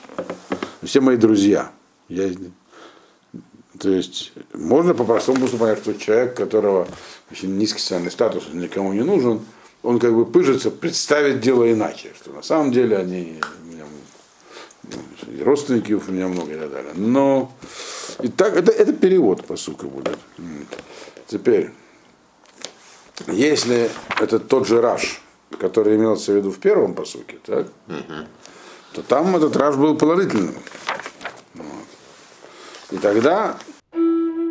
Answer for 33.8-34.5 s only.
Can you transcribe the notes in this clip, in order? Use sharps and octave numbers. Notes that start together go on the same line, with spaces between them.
E4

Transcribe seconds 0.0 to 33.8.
Все мои друзья. Я, то есть можно по-простому просто понять, что человек, которого очень низкий социальный статус, он никому не нужен, он как бы пыжится представить дело иначе, что на самом деле они, родственников у меня много и так далее. Но и так, это, это перевод, по сути, будет. Теперь, если это тот же Раш, который имелся в виду в первом посуке, так, то там этот Раш был положительным. И тогда